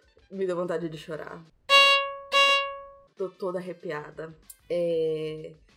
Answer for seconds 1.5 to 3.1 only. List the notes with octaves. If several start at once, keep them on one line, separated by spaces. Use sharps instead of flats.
C#5
C#5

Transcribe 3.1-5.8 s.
Tô toda arrepiada. É